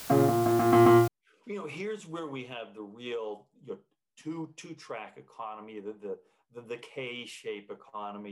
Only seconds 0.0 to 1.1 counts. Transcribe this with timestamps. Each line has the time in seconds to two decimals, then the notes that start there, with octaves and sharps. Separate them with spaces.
0.10 A#2 C#3
0.28 A#2
0.46 A#2
0.59 A#2
0.73 A#2
0.86 A#2